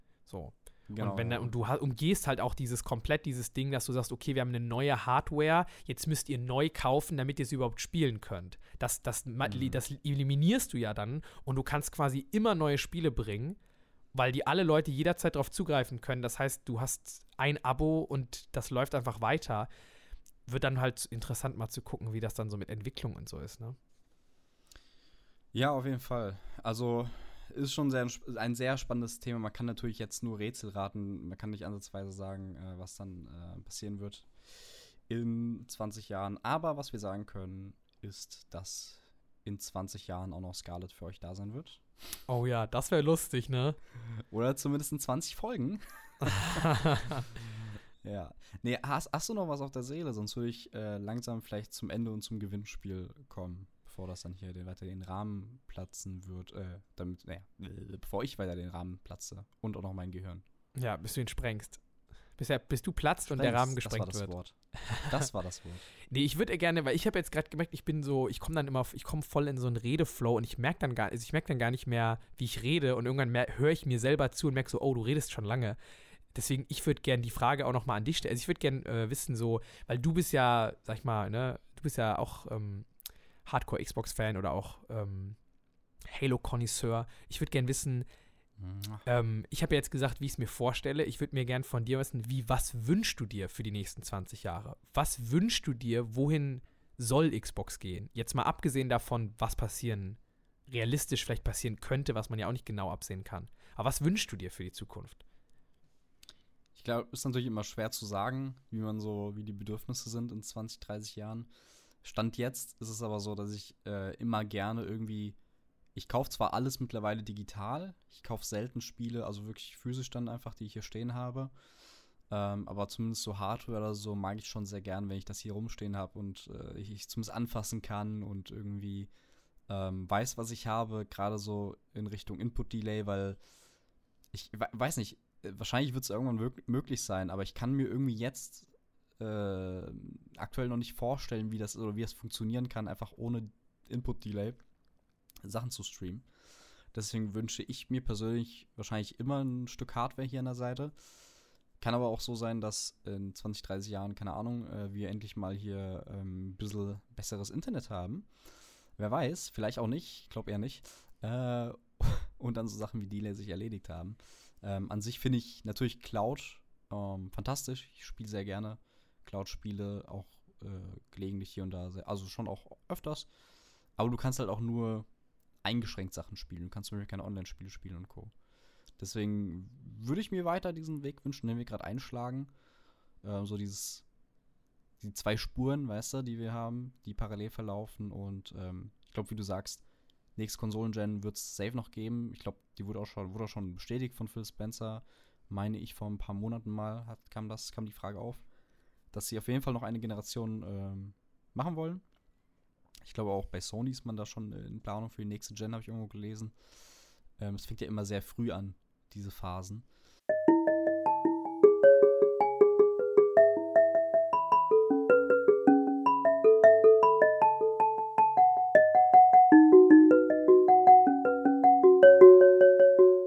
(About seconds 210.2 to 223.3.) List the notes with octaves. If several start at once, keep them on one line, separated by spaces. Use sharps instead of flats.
D#5
E4
D#5
D#5
A5
E4
G#5
G#4
C#5
G#4
G#4
G#5
G#4
G#4
B4
G#4
E5
E4
E5
E5
E5
B5
B5
A4
C#4
B4
B4
G#4
C#4
C#4
B5
E5
A4
E5
A4
B5
D#5
A5
A4
A5
A5
A5
F#5
F#5
D#5
F#5
F#5
F#5
D#4
F#4
D#4
B4
D#5
F#4
F#5
F#5
C#4
B4
C#4
F#5
F#4
C#5
F#4
C#5
C#5
C#5
F#4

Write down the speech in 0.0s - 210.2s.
So. Genau. Und, wenn da, und du umgehst halt auch dieses komplett dieses Ding, dass du sagst, okay, wir haben eine neue Hardware, jetzt müsst ihr neu kaufen, damit ihr es überhaupt spielen könnt. Das, das, Mhm. das eliminierst du ja dann und du kannst quasi immer neue Spiele bringen, weil die alle Leute jederzeit darauf zugreifen können. Das heißt, du hast ein Abo und das läuft einfach weiter. Wird dann halt interessant mal zu gucken, wie das dann so mit Entwicklung und so ist, ne? Ja, auf jeden Fall. Also ist schon sehr, ein sehr spannendes Thema. Man kann natürlich jetzt nur Rätsel raten. Man kann nicht ansatzweise sagen, äh, was dann äh, passieren wird in 20 Jahren. Aber was wir sagen können, ist, dass in 20 Jahren auch noch Scarlet für euch da sein wird. Oh ja, das wäre lustig, ne? Oder zumindest in 20 Folgen. ja. Nee, hast, hast du noch was auf der Seele? Sonst würde ich äh, langsam vielleicht zum Ende und zum Gewinnspiel kommen, bevor das dann hier den, weiter den Rahmen platzen wird. Äh, damit, naja, äh, bevor ich weiter den Rahmen platze. Und auch noch mein Gehirn. Ja, bis du ihn sprengst. Bis, er, bis du platzt und der Sprengst, Rahmen gesprengt das war das wird. Wort. Das war das Wort. Nee, ich würde gerne, weil ich habe jetzt gerade gemerkt, ich bin so, ich komme dann immer, ich komme voll in so einen Redeflow und ich merke dann gar, also ich merke dann gar nicht mehr, wie ich rede und irgendwann höre ich mir selber zu und merke so, oh, du redest schon lange. Deswegen, ich würde gerne die Frage auch nochmal an dich stellen. Also ich würde gerne äh, wissen, so, weil du bist ja, sag ich mal, ne, du bist ja auch ähm, Hardcore-Xbox-Fan oder auch ähm, Halo-Konnoisseur. Ich würde gerne wissen, ähm, ich habe ja jetzt gesagt, wie ich es mir vorstelle. Ich würde mir gern von dir wissen, wie, was wünschst du dir für die nächsten 20 Jahre? Was wünschst du dir, wohin soll Xbox gehen? Jetzt mal abgesehen davon, was passieren, realistisch vielleicht passieren könnte, was man ja auch nicht genau absehen kann. Aber was wünschst du dir für die Zukunft? Glaube, ist natürlich immer schwer zu sagen, wie man so, wie die Bedürfnisse sind in 20, 30 Jahren. Stand jetzt ist es aber so, dass ich äh, immer gerne irgendwie. Ich kaufe zwar alles mittlerweile digital, ich kaufe selten Spiele, also wirklich physisch dann einfach, die ich hier stehen habe. Ähm, aber zumindest so Hardware oder so mag ich schon sehr gern, wenn ich das hier rumstehen habe und äh, ich, ich zumindest anfassen kann und irgendwie ähm, weiß, was ich habe, gerade so in Richtung Input-Delay, weil ich weiß nicht, wahrscheinlich wird es irgendwann möglich sein, aber ich kann mir irgendwie jetzt äh, aktuell noch nicht vorstellen, wie das oder wie das funktionieren kann, einfach ohne Input-Delay Sachen zu streamen. Deswegen wünsche ich mir persönlich wahrscheinlich immer ein Stück Hardware hier an der Seite. Kann aber auch so sein, dass in 20, 30 Jahren, keine Ahnung, äh, wir endlich mal hier ähm, ein bisschen besseres Internet haben. Wer weiß, vielleicht auch nicht, ich glaube eher nicht. Äh, und dann so Sachen wie Delay sich erledigt haben. Ähm, an sich finde ich natürlich Cloud ähm, fantastisch. Ich spiele sehr gerne Cloud-Spiele, auch äh, gelegentlich hier und da. Sehr, also schon auch öfters. Aber du kannst halt auch nur eingeschränkt Sachen spielen. Du kannst zum Beispiel keine Online-Spiele spielen und Co. Deswegen würde ich mir weiter diesen Weg wünschen, den wir gerade einschlagen. Äh, so dieses, die zwei Spuren, weißt du, die wir haben, die parallel verlaufen. Und ähm, ich glaube, wie du sagst, nächste Konsolen-Gen wird es safe noch geben. Ich glaube, die wurde auch, schon, wurde auch schon bestätigt von Phil Spencer. Meine ich, vor ein paar Monaten mal hat, kam, das, kam die Frage auf, dass sie auf jeden Fall noch eine Generation ähm, machen wollen. Ich glaube auch bei Sony ist man da schon in Planung für die nächste Gen, habe ich irgendwo gelesen. Ähm, es fängt ja immer sehr früh an, diese Phasen